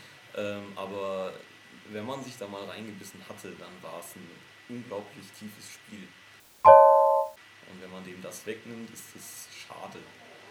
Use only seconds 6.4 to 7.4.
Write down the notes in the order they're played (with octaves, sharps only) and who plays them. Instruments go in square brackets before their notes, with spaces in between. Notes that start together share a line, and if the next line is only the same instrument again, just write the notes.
[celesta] C#5 D#5 A5 C6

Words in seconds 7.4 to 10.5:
Und wenn man dem das wegnimmt, ist es schade.